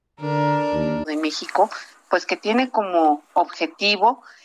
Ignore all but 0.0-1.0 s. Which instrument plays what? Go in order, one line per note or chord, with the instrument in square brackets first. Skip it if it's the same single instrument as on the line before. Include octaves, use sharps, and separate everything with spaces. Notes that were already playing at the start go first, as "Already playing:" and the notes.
[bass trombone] D3 [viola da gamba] D4 [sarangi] A#4
[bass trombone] D#2